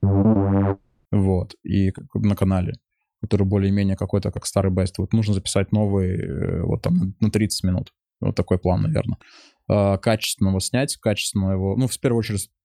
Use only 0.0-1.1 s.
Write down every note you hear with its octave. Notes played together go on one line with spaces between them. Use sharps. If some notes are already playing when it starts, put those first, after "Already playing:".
G2
G2
A2
G2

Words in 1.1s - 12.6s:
вот, и на канале, который более-менее какой-то как старый бест. Вот нужно записать новый э, вот там на 30 минут. Вот такой план, наверное. А, Качественно его снять, качественно его, ну, в первую очередь,